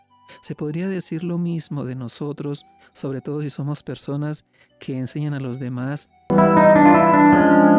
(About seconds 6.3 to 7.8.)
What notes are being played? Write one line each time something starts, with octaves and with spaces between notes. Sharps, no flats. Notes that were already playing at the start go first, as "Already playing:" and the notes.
Already playing: E3 G3 B3
E4
D#4
D4
F4
E4
D4
F3 G#3 C#4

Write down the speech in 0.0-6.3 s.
Se podría decir lo mismo de nosotros, sobre todo si somos personas que enseñan a los demás